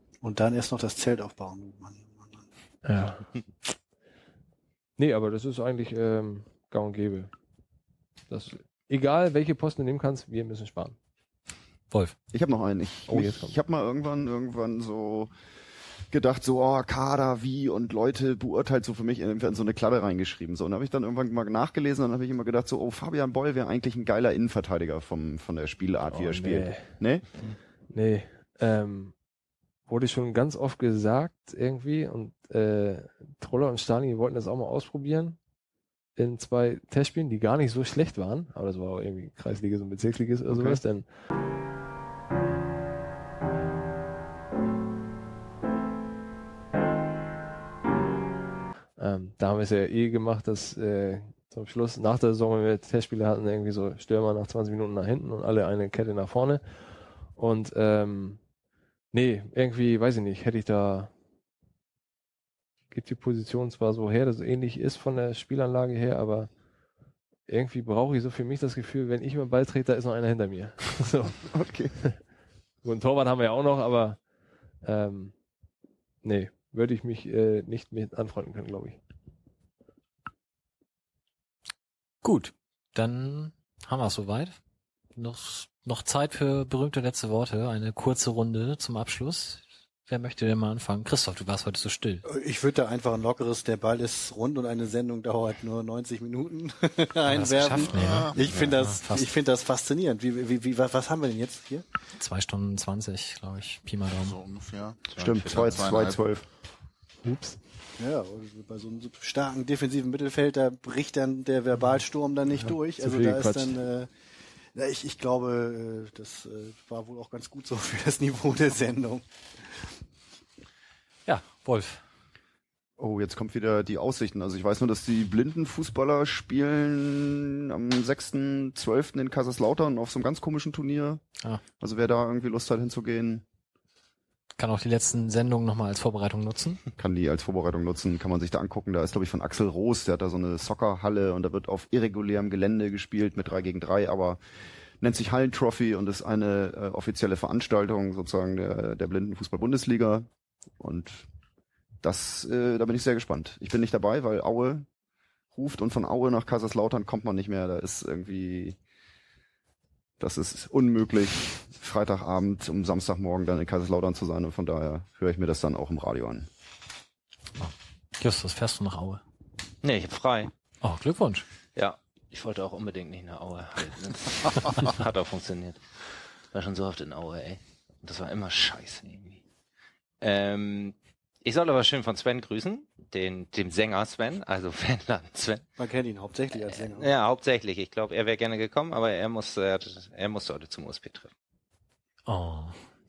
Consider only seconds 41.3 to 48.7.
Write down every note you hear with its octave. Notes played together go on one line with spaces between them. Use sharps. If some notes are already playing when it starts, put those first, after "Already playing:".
Already playing: C#3 E3 G3 A#3
E2 C#3 F3
E2 C3 D#3
A2 F#3 A3 C4
E3 A3 C4 E4
D#3 G#3 C4 F4 A4
F#2 C#3 E3 G3 A#3